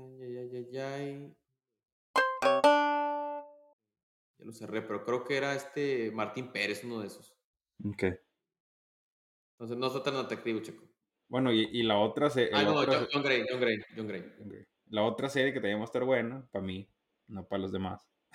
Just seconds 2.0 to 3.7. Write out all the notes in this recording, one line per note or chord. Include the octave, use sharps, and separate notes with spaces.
C5 C6
C3 C#5
D4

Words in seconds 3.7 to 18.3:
Ya lo cerré, pero creo que era este Martín Pérez, uno de esos. Ok. Entonces no está tan atractivo, chico. Bueno, y, la otra serie. Ah, no, John, Gray, John, Gray, John Gray, La otra serie que teníamos que estar buena, para mí, no para los demás.